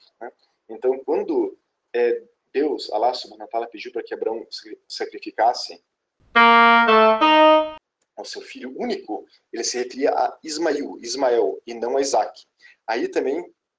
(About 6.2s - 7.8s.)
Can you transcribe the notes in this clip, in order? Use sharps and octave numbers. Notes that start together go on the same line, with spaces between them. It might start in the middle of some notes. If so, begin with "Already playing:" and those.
A#3
A3
D#4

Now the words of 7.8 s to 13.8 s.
ao seu filho único, ele se referia a Ismael, Ismael, e não a Isaac. Aí também